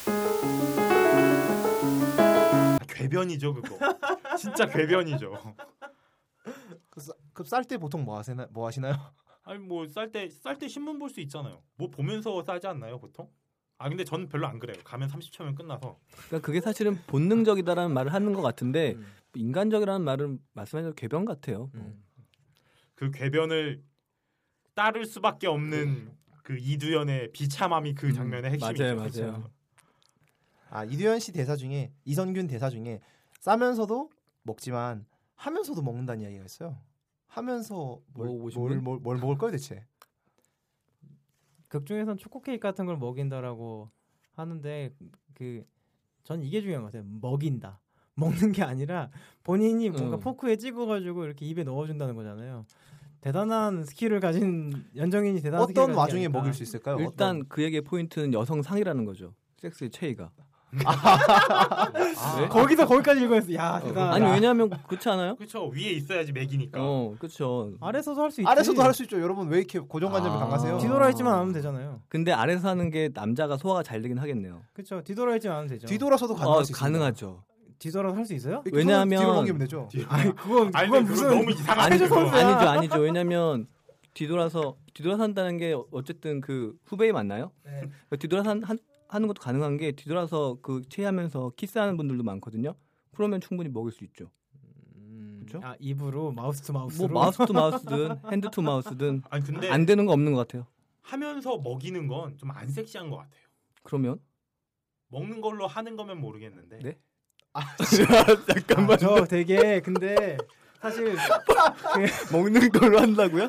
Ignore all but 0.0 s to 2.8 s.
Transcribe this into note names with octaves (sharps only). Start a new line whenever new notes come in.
G#3 G#4
A4
C#3 G#4
D4
G#3 G#4
F#4 A4
E4
C#3
F#4
D4
G#3
A4
C#3
D4
G#3 E4
E4 A4
C#3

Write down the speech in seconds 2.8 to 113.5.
아, 궤변이죠 그거. 진짜 궤변이죠. 그쌀때 보통 뭐 하시나 뭐 하시나요? 아니 뭐 쌀 때 쌀 때 신문 볼 수 있잖아요. 뭐 보면서 싸지 않나요 보통? 아 근데 전 별로 안 그래요. 가면 30초면 끝나서. 그러니까 그게 사실은 본능적이다라는 말을 하는 것 같은데 인간적이라는 말은 말씀하신 대로 궤변 같아요. 그 궤변을 따를 수밖에 없는 그 이두연의 비참함이 그 장면의 핵심이죠. 맞아요, 그렇죠? 맞아요. 아 이두현 씨 대사 중에 이선균 대사 중에 싸면서도 먹지만 하면서도 먹는다는 이야기가 있어요. 하면서 뭘, 먹어보신 뭘, 뭘 먹을까요 대체? 극 중에선 초코 케이크 같은 걸 먹인다라고 하는데 그 전 이게 중요한 것 같아요. 먹인다. 먹는 게 아니라 본인이 뭔가 음. 포크에 찍어가지고 이렇게 입에 넣어준다는 거잖아요. 대단한 스킬을 가진 연정인이 대단한 스킬을 어떤 와중에 게 아닐까. 먹일 수 있을까요? 일단 그에게 포인트는 여성 상이라는 거죠. 섹스의 최애가. 아, 거기서 거기까지 읽어냈어. 야 대단. 아니 왜냐하면 그렇지 않아요? 그렇죠. 위에 있어야지 맥이니까. 어, 그렇죠. 아래서도 할 수 있지. 아래서도 할 수 있죠. 여러분 왜 이렇게 고정관념이 아. 강하세요? 뒤돌아 있지만 않으면 되잖아요. 근데 아래서 하는 게 남자가 소화가 잘 되긴 하겠네요. 그렇죠. 뒤돌아 있지만 않으면 되죠. 뒤돌아서도 가능할 어, 수 있습니다. 가능하죠. 뒤돌아서 할 수 있어요? 왜냐하면- 뒤로 넘기면 되죠. 아니 그건 아니 그건 무슨 너무. 아니죠. 아니죠, 아니죠. 왜냐면 뒤돌아서 뒤돌아서 한다는 게 어쨌든 그 후배위 맞나요? 네. 그 뒤돌아서 한, 한- 하는 것도 가능한 게 뒤돌아서 그 체하면서 키스하는 분들도 많거든요. 그러면 충분히 먹일 수 있죠. 그렇죠? 아 입으로 마우스 투뭐 마우스로 마우스 투 마우스든 핸드 투 마우스든 아니 근데 안 되는 거 없는 것 같아요. 하면서 먹이는 건 좀 안 섹시한 것 같아요. 그러면 먹는 걸로 하는 거면 모르겠는데. 네? 잠깐만. 저 되게 근데 사실 먹는 걸로 한다고요?